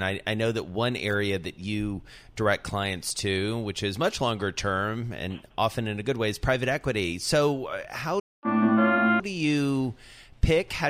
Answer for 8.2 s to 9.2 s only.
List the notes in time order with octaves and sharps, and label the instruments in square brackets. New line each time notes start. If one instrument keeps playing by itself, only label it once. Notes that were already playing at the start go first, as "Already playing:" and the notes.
[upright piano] A2 [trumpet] D4
[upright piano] A2
[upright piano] C#4 [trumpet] F4
[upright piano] A2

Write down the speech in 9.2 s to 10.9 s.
do you pick? How